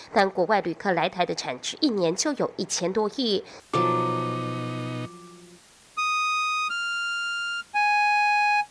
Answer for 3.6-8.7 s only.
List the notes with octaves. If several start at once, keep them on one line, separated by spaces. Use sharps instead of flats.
B2 F3 F#3 D#4 A4 D6
D#6
F6
G#5